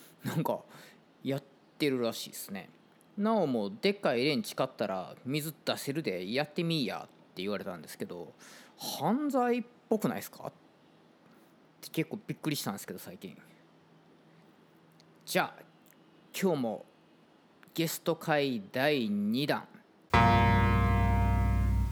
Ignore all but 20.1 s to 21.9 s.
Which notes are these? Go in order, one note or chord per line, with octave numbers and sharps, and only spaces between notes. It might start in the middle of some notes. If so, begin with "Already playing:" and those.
B1 G2 A#2 F3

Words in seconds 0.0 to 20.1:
なんかやってるらしいですね。なおもでっかいレンチ買ったら水出せるでやってみいやって言われたんですけど犯罪っぽくないですか？って結構びっくりしたんですけど最近。じゃあ今日も ゲスト会第2弾。